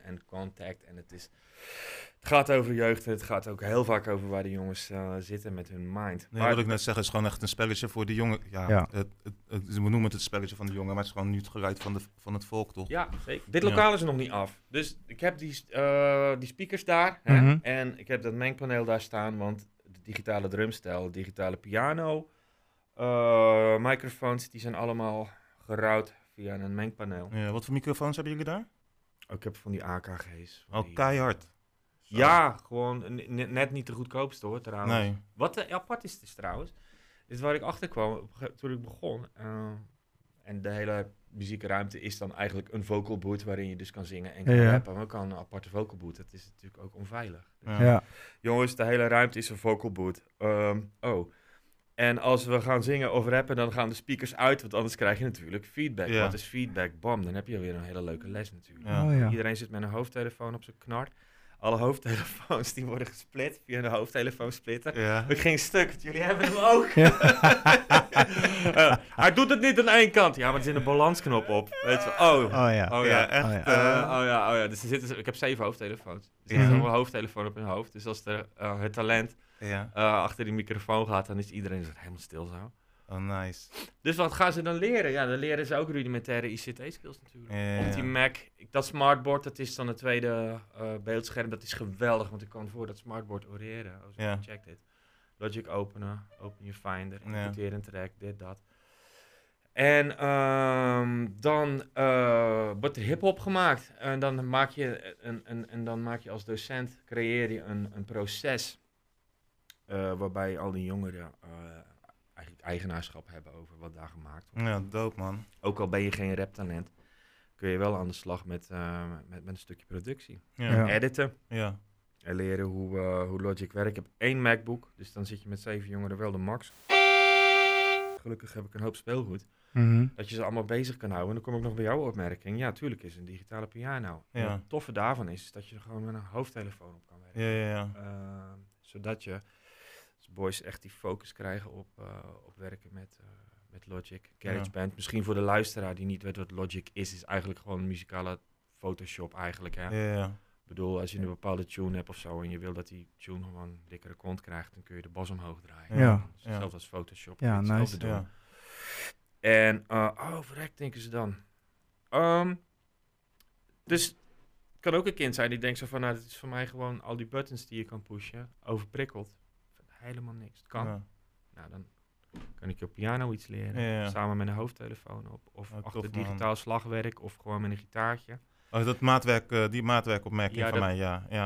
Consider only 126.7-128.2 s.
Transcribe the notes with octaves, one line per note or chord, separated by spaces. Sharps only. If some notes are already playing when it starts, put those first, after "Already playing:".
G4 F5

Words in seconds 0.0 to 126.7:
en contact. En het, is, het gaat over jeugd en het gaat ook heel vaak over waar de jongens eh, zitten met hun mind. Nee, wat ik net zeg, is gewoon echt een spelletje voor de jongen. Ja, Ja. Het, het, het- we noemen het het spelletje van de jongen, maar het is gewoon nu het geluid van, de, van het volk, toch? Ja, zeker. Dit Ja. lokaal is er nog niet af. Dus ik heb die, eh, die speakers daar. Hè? Mhm. En ik heb dat mengpaneel daar staan. Want de digitale drumstel, de digitale piano, eh, microfoons, die zijn allemaal gerouwd via een mengpaneel. Ja, wat voor microfoons hebben jullie daar? Oh, ik heb van die AKG's. van Oh, die- keihard. Ja, gewoon net niet de goedkoopste hoor trouwens. Nee. Wat eh, apart is dus trouwens, is waar ik achter kwam toen ik begon. eh, en de hele muziekruimte is dan eigenlijk een vocal booth waarin je dus kan zingen en kan Ja. rappen. Maar kan een aparte vocal booth. Dat is natuurlijk ook onveilig. Dus, Ja. Jongens, de hele ruimte is een vocal booth. Ehm, oh. En als we gaan zingen of rappen, dan gaan de speakers uit, want anders krijg je natuurlijk feedback. Ja. Wat is feedback? Bam, dan heb je weer een hele leuke les natuurlijk. Oh, ja. Iedereen zit met een hoofdtelefoon op zijn knart. Alle hoofdtelefoons die worden gesplit via een hoofdtelefoonsplitter. Ja. Ik ging stuk, jullie hebben hem ook. Ja. Eh, hij doet het niet aan één kant. Ja, maar er zit een balansknop op. Weet je, oh. Oh ja. Oh Ja, echt. Oh, ja. Eh, oh ja, oh ja. Dus er zitten, ik heb zeven hoofdtelefoons. Dus er zit allemaal hoofdtelefoon op hun hoofd. Dus als er, eh, het talent ja. eh, achter die microfoon gaat, dan is iedereen zo helemaal stil zo. Oh, nice. Dus wat gaan ze dan leren? Ja, dan leren ze ook rudimentaire ICT-skills natuurlijk. Ja. Op die Mac, dat smartboard, dat is dan het tweede eh, beeldscherm. Dat is geweldig, want ik kan voor dat smartboard oreren. Als ik Ja. check dit. Logic openen, open je Finder, importeer een track, dit, dat. En ehm, dan eh, wordt er hip-hop gemaakt. En dan maak je, een, een, en dan maak je als docent, creëer je een, een proces. eh, waarbij al die jongeren eigenlijk eigenaarschap hebben over wat daar gemaakt wordt. Ja, dope man. Ook al ben je geen raptalent, kun je wel aan de slag met, eh, met, met een stukje productie. Ja. Editen Ja. en leren hoe, eh, hoe Logic werkt. Ik heb één MacBook, dus dan zit je met zeven jongeren wel de max.